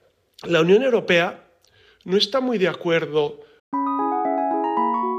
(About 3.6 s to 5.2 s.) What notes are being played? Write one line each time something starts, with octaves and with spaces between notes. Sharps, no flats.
C#4 B5
D#6
E4 G#4 G#5
F#5
C#4 E5
G#5
E4 G#4 G#5
A#5
A#3 B5
C#6
F#4